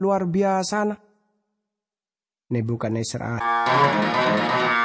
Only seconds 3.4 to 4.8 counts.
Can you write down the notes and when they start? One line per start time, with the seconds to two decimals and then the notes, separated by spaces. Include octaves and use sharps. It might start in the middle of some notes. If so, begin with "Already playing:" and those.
Already playing: A#2
3.66 B2
3.74 C#3
3.84 A#2
3.93 G#2
4.02 A#2
4.14 B2
4.26 G#2
4.37 A#2
4.49 B2
4.60 A#2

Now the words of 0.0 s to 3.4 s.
luar biasa nah Nebukadnezar